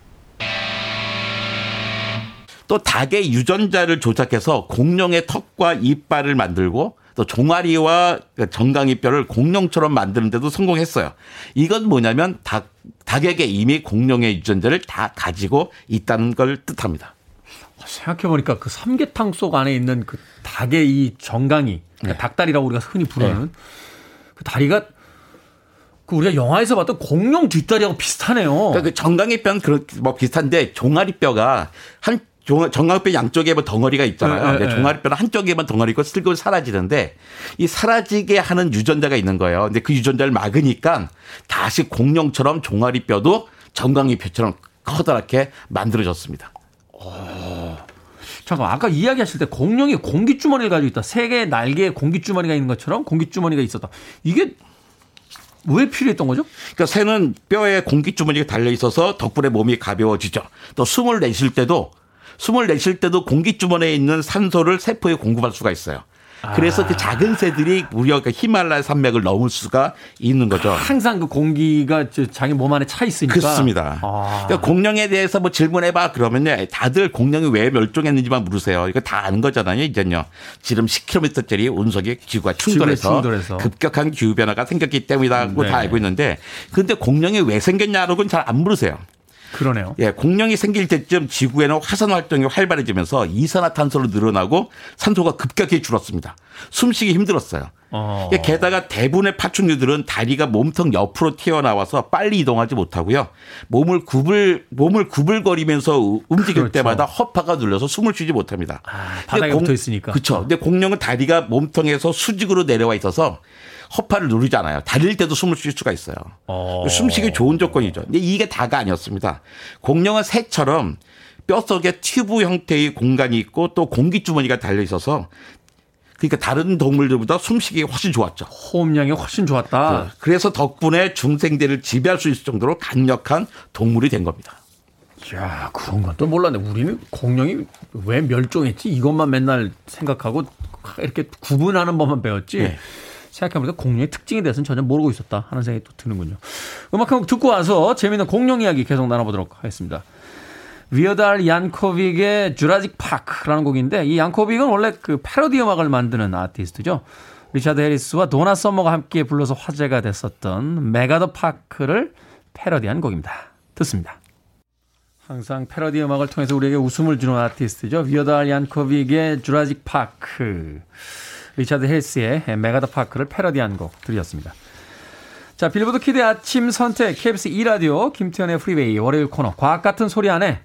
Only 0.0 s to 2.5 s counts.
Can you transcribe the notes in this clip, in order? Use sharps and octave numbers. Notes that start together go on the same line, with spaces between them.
A2 G3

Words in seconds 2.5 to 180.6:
또 닭의 유전자를 조작해서 공룡의 턱과 이빨을 만들고 또 종아리와 정강이 뼈를 공룡처럼 만드는데도 성공했어요. 이건 뭐냐면 닭, 닭에게 이미 공룡의 유전자를 다 가지고 있다는 걸 뜻합니다. 생각해보니까 그 삼계탕 속 안에 있는 그 닭의 이 정강이, 그러니까 네. 닭다리라고 우리가 흔히 부르는 네. 그 다리가 그 우리가 영화에서 봤던 공룡 뒷다리하고 비슷하네요. 그러니까 그 정강이 뼈는 그런 뭐 비슷한데 종아리 뼈가 한 정강뼈 양쪽에 뭐 덩어리가 있잖아요. 네, 네, 종아리뼈는 한쪽에만 덩어리 있고 슬고 사라지는데 이 사라지게 하는 유전자가 있는 거예요. 근데 그 유전자를 막으니까 다시 공룡처럼 종아리뼈도 정강이뼈처럼 커다랗게 만들어졌습니다. 어. 잠깐 아까 이야기하실 때 공룡이 공기주머니를 가지고 있다. 세 개의 날개에 공기주머니가 있는 것처럼 공기주머니가 있었다. 이게 왜 필요했던 거죠? 그러니까 새는 뼈에 공기주머니가 달려 있어서 덕분에 몸이 가벼워지죠. 또 숨을 내쉴 때도 숨을 내쉴 때도 공기 주머니에 있는 산소를 세포에 공급할 수가 있어요. 그래서 아. 그 작은 새들이 우리가 그 히말라야 산맥을 넘을 수가 있는 거죠. 항상 그 공기가 자기 몸 안에 차 있으니까. 그렇습니다. 아. 그러니까 공룡에 대해서 뭐 질문해봐 그러면요. 다들 공룡이 왜 멸종했는지만 물으세요. 이거 다 아는 거잖아요. 이제요. 지름 10km짜리 운석의 기후가 충돌해서, 충돌해서, 급격한 기후 변화가 생겼기 때문이라고 네. 다 알고 있는데 근데 공룡이 왜 생겼냐고는 잘 안 물으세요. 그러네요. 예, 공룡이 생길 때쯤 지구에는 화산 활동이 활발해지면서 이산화탄소로 늘어나고 산소가 급격히 줄었습니다. 숨쉬기 힘들었어요. 어. 예, 게다가 대부분의 파충류들은 다리가 몸통 옆으로 튀어나와서 빨리 이동하지 못하고요. 몸을 구불 몸을 구불거리면서 움직일 그렇죠. 때마다 허파가 눌려서 숨을 쉬지 못합니다. 아, 바닥에 공, 붙어 있으니까. 그렇죠. 근데 공룡은 다리가 몸통에서 수직으로 내려와 있어서 허파를 누르잖아요. 달릴 때도 숨을 쉴 수가 있어요. 어. 숨쉬기 좋은 조건이죠. 근데 이게 다가 아니었습니다. 공룡은 새처럼 뼛속에 튜브 형태의 공간이 있고 또 공기 주머니가 달려 있어서 그러니까 다른 동물들보다 숨쉬기 훨씬 좋았죠. 호흡량이 훨씬 좋았다. 네. 그래서 덕분에 중생대를 지배할 수 있을 정도로 강력한 동물이 된 겁니다. 야, 그런 건 또 몰랐네. 우리는 공룡이 왜 멸종했지? 이것만 맨날 생각하고 이렇게 구분하는 법만 배웠지. 네. 생각해보니까 공룡의 특징에 대해서는 전혀 모르고 있었다 하는 생각이 또 드는군요. 음악 한 곡 듣고 와서 재미있는 공룡 이야기 계속 나눠보도록 하겠습니다. 위어드 알 얀코빅의 Jurassic Park라는 곡인데 이 얀코빅은 원래 그 패러디 음악을 만드는 아티스트죠. 리차드 해리스와 도나 서머가 함께 불러서 화제가 됐었던 MacArthur Park를 패러디한 곡입니다. 듣습니다. 항상 패러디 음악을 통해서 우리에게 웃음을 주는 아티스트죠. 위어드 알 얀코빅의 Jurassic Park. 리차드 해리스의 MacArthur Park를 패러디한 곡 들으셨습니다. 자, 빌보드 키드 아침 선택 KBS 2라디오 김태훈의 프리웨이 월요일 코너 과학 같은 소리 안에